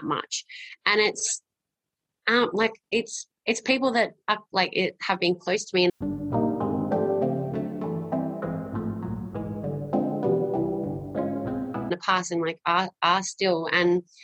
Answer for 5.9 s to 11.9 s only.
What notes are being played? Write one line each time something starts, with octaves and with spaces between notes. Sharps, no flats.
G#1 G2 D3
B1 A#2 G3 A#3 D#4
G1 G2 D#3 G#3 C4
G#2 F3 A3 D4 G4
C#3 F3 A3 C4
D#2 D3 F#3 A3
G2 E3 A3
E3 G3 C4
A1 G2 E3 G#3 C4
G#1 G#2 F3 A3
C2 A#2 F#3
G#1 G#2 E3 G#3
G1 G2 D3
D3 F3 G#3 C4
E2 B2 G3 B3
C2 C3 E3 G3
G1 G2 D3
G#2 F3 G#3 C#4 F4
C2 B2 G#3 C4
B2 G#3 B3 E4